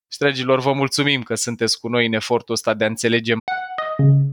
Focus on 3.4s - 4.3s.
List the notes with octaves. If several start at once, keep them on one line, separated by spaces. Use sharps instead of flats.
F#5
D#5
C#3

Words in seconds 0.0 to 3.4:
Și, dragilor, vă mulțumim că sunteți cu noi în efortul ăsta de a înțelege în